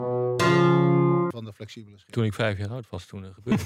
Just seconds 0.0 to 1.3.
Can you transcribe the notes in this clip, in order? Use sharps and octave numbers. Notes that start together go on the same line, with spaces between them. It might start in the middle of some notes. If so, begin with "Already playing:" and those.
Already playing: B2
C#3 F3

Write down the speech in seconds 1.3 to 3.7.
van de flexibele schip. Toen ik vijf jaar oud was, toen gebeurde